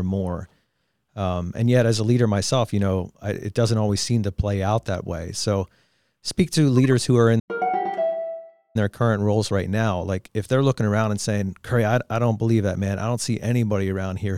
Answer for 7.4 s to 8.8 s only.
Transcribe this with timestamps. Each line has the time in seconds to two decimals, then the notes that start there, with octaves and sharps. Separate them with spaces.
7.50 A#4
7.62 F#5
7.73 G4
7.85 G4
7.97 E5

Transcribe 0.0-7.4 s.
more. Um, and yet, as a leader myself, you know, I, it doesn't always seem to play out that way. So, speak to leaders who are in